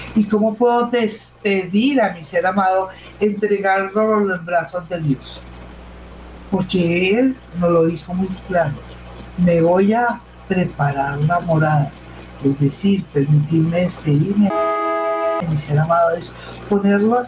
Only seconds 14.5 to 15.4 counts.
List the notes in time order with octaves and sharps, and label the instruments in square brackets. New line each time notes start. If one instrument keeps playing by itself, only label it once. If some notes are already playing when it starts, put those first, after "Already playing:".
Already playing: [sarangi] E4 [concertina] G#4
[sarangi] E4